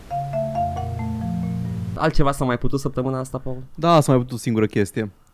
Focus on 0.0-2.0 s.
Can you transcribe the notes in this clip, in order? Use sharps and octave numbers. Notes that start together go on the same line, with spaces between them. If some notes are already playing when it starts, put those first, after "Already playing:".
C#3 F5
A3 E5
F2 F5
A#2 F#5
A3
F3
A#2
G2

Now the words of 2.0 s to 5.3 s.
Altceva s-a mai putut săptămâna asta, Paul? Da, s-a mai putut singură chestie.